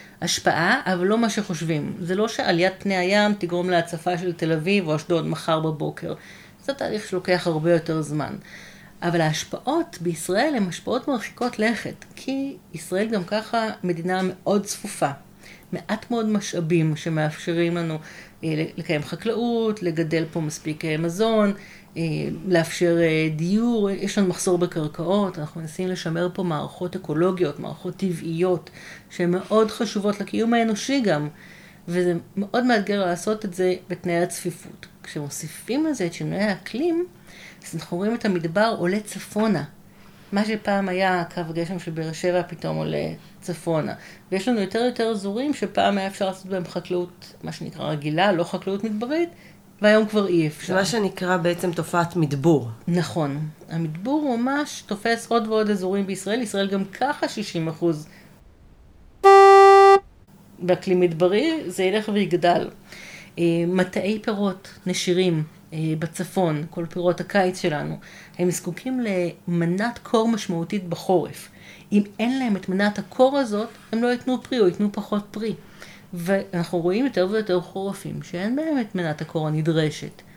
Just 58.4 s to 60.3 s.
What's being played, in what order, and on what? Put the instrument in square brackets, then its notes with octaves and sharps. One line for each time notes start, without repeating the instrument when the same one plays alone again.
[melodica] G4